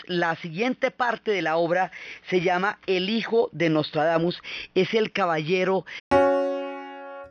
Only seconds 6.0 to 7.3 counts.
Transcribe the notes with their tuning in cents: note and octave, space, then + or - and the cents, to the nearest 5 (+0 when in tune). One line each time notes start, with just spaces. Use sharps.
C#4 +0 F#4 -15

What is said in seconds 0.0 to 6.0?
La siguiente parte de la obra se llama El hijo de Nostradamus, es el caballero